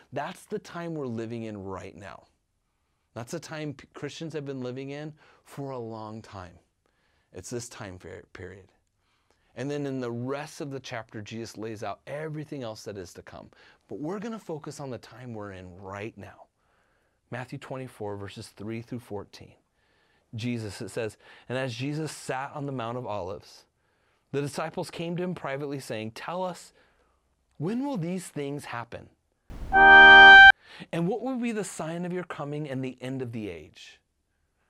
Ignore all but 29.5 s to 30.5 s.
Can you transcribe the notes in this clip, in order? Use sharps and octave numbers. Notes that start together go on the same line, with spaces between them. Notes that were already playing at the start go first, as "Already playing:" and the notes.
A#3 D#4 G4 G5